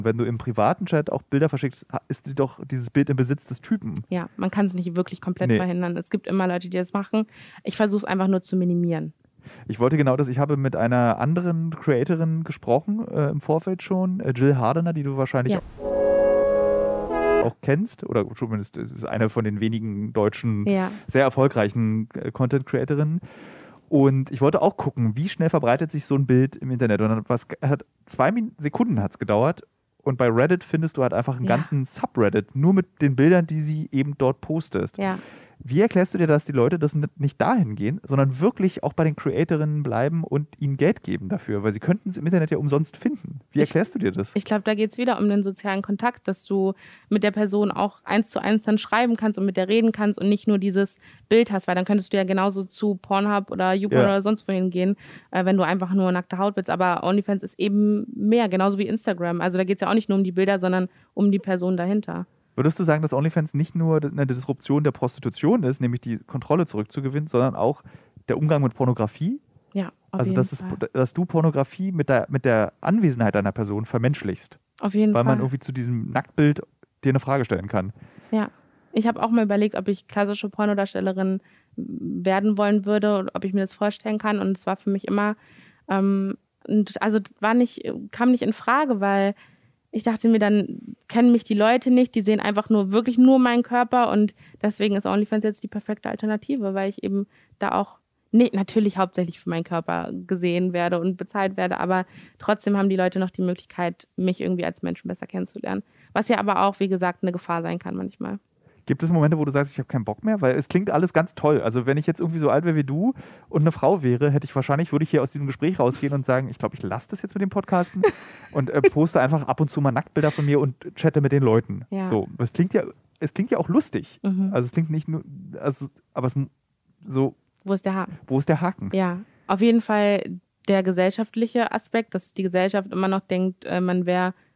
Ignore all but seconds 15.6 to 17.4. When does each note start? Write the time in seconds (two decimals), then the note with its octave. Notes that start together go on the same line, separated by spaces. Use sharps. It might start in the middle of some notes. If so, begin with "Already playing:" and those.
15.80 G#2 F#3 B3 G#4 C#5
16.45 G#2 E3 G#3
17.09 E2 B2 B3 E4 G#4